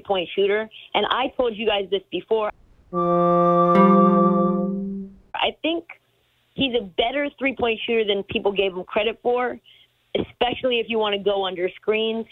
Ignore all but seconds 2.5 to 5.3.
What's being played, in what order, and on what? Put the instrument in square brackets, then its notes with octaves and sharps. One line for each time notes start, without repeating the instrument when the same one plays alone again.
[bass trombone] F3 [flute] D6
[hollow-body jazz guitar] G3